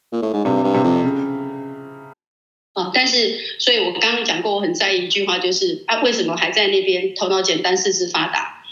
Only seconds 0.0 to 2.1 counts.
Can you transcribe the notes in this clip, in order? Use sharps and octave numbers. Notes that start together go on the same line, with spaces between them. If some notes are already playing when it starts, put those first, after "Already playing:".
A#2
A2
G#2
G2 C3
G2
C3
F2
C#3